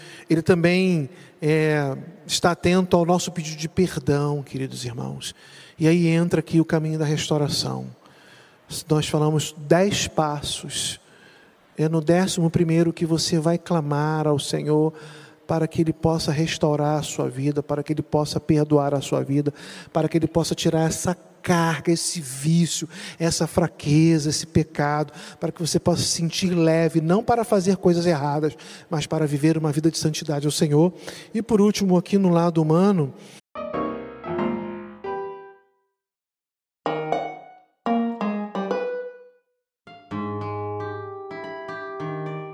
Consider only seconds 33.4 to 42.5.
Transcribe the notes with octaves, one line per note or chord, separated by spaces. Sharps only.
D5 D#5
C2 B2 A#3 D#4 C#5 C#6
F2 A#2 E5
A#1 G#2 F3 A#5 C6
G4 B4
D#3
F#5
A#3
G#3
G3
B4
F5
G#2
G#3
G4
E4
B5
G4
D#3
D5